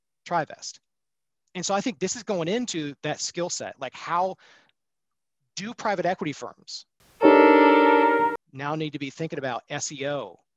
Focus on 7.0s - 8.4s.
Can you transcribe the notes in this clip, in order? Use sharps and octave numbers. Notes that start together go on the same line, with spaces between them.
D4 D#4 G4 A4 A#4 C#5